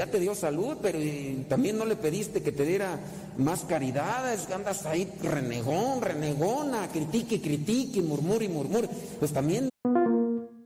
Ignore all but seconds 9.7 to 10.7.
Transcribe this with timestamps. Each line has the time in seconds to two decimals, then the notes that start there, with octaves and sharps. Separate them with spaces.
9.85 B3
9.95 F4
10.06 A#3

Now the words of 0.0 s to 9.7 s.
ya te dio salud, pero también no le pediste que te diera más caridad, andas ahí renegón, renegona, critique, critique, murmure y murmure. Pues también